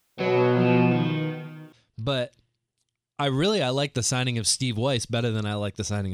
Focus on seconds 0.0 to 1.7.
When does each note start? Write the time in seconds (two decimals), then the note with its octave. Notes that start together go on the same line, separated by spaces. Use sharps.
0.19 B2 F#3
0.56 F3
0.91 D#3